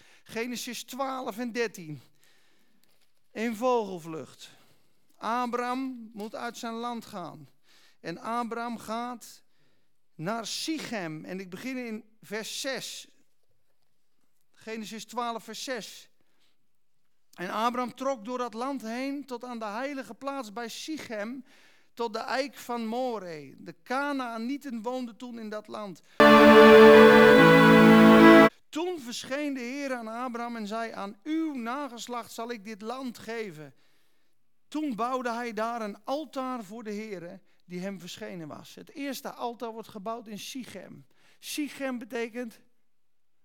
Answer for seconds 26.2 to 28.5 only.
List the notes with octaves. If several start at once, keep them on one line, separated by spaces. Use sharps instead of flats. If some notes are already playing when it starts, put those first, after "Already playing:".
Already playing: D3 A3 D4 D5
D5
B4
E3 A3 C#4
E4